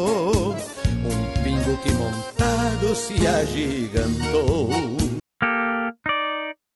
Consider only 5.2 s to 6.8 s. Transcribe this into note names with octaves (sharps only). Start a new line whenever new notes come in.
A#3 G4 A4
D#4 D5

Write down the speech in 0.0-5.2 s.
um pingo que montado se agigantou